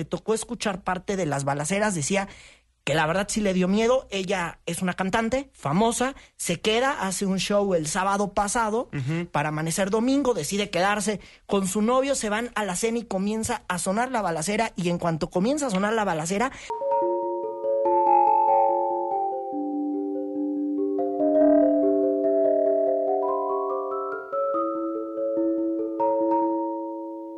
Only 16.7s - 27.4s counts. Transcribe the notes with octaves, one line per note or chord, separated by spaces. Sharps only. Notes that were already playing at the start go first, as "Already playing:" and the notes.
Already playing: A4 A#5
C#5
A#5
F4
F4
A4
C#5
F4 A5
F4 G#5
A4 A5
C#5 G5
F4
F4
G4 G5
C5
D4
D4
G4
C5
D4
D4
G4
C5 F5
D4 D#5
D#5
D4 E5
C5
G4
C5
G4 E5
C5 D#5
G4 E5
C5 F5
G4 F#5
B5
C5 C6
G4 C#6
C5 D6
G4 E6
A4 F6
C#5 E6
E4 D#6
E4
A4
C#5
E4
E4
A4
C#5 A#5
E4
A#5
E4